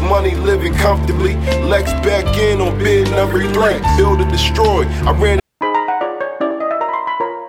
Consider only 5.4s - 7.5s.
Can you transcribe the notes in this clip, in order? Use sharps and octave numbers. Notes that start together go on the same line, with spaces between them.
D#4 G#4 C5 B5
A#5
F#5
F4 G#4 C#5 D5
C#5
C#4 E4 G4 D5
D5
D#5
E5
F#4 A#4 C#5 A#5
B5
C6
B5
F4 A#4 C#5 A#5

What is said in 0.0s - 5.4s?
money, living comfortably. Lex back in on bid number three. Build or destroy. I ran